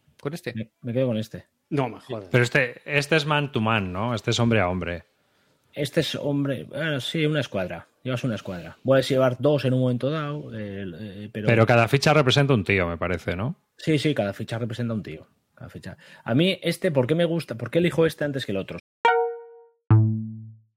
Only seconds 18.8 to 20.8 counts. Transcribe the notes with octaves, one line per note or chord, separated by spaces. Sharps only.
A#4 F#5
A2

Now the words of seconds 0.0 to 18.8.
con este? Me, quedo con este. No, mejor. Pero este, este es man to man, ¿no? Este es hombre a hombre. Este es hombre, bueno, sí, una escuadra. Llevas una escuadra. Puedes llevar dos en un momento dado, eh, pero... Pero cada ficha representa un tío, me parece, ¿no? Sí, sí, cada ficha representa un tío. Cada ficha. A mí este, ¿por qué me gusta? ¿Por qué elijo este antes que el otro?